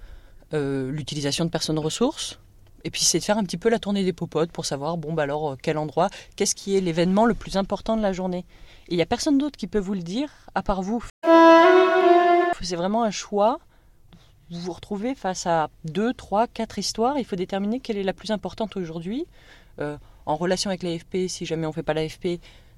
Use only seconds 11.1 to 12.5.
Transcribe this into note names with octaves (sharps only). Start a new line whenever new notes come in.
E4
F#4
F4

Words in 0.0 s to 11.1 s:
euh, l'utilisation de personnes ressources, et puis c'est de faire un petit peu la tournée des popotes pour savoir, bon, bah alors, euh, quel endroit, qu'est-ce qui est l'événement le plus important de la journée. Et il n'y a personne d'autre qui peut vous le dire, à part vous.